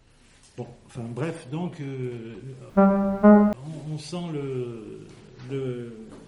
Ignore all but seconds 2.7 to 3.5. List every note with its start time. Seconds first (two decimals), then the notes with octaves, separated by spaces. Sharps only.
2.77 G3
3.23 G#3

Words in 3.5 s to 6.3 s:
on, on, sent le, le